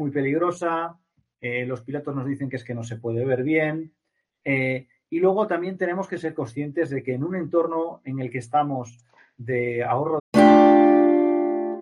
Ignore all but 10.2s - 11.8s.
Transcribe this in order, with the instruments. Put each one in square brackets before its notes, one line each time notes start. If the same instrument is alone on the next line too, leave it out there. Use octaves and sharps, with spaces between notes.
[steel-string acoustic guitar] A3 D4 F4 G4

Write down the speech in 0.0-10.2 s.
muy peligrosa, eh, los pilotos nos dicen que es que no se puede ver bien, eh, y luego también tenemos que ser conscientes de que en un entorno en el que estamos de ahorro